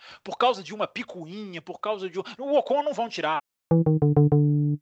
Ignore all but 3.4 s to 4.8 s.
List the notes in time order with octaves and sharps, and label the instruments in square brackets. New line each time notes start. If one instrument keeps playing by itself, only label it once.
[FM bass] E3
D#3
D3
D3
D3